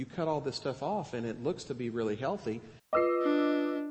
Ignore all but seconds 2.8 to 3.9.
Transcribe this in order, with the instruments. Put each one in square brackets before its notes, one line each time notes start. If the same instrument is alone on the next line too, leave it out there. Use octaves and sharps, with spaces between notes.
[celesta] F4 B4 D6 [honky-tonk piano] D#5 E6 C7
[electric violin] D4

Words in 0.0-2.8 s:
cut all this stuff off and it looks to be really healthy,